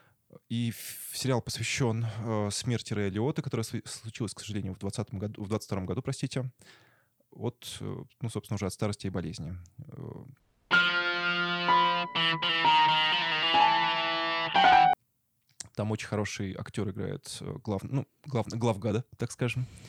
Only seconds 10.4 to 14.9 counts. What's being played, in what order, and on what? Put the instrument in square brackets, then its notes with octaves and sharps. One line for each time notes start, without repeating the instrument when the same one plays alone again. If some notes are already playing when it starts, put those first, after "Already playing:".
[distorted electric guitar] F3 [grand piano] F6
[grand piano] B5
[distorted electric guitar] E3
F3
E3
[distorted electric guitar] D#3 [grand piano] A#5
[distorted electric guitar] D#3
F3
E3
D#3
E3
[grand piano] G#5
A5
[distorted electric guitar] F#3 [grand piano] G5
[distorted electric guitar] F3 [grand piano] F#5
[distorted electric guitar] E3 [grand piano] G5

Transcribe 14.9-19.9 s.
Там очень хороший актер играет э, глав, ну, глав, главгада, так скажем.